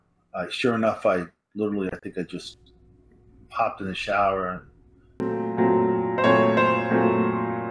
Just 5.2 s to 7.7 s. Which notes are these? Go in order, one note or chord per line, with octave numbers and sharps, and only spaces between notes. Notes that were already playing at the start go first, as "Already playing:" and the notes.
Already playing: A#2 F#3 A3 C4
A#2 F#3 A3 C4
C5
A#2 F#3 A3 C4 C#5
C5
A#2 F#3 A3 C4